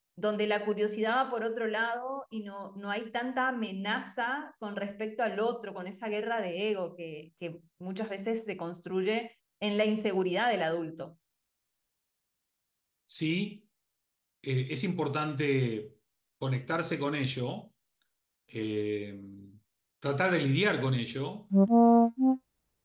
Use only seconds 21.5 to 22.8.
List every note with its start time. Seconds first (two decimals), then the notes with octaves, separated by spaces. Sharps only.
21.52 G3
21.69 A#3
22.18 C4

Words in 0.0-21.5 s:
Donde la curiosidad va por otro lado y no, no hay tanta amenaza con respecto al otro, con esa guerra de ego que, que muchas veces se construye en la inseguridad del adulto. Sí, eh, es importante conectarse con ello, eh, tratar de lidiar con ello.